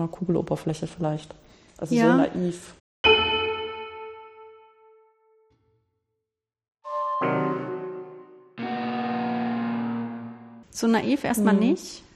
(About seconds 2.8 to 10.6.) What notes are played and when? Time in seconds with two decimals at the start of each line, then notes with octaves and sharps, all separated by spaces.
3.04 A4 D#7 F#7
6.85 D5 A5 C6
7.21 C3 D#3 F#3 F#4
8.59 A#2 F#4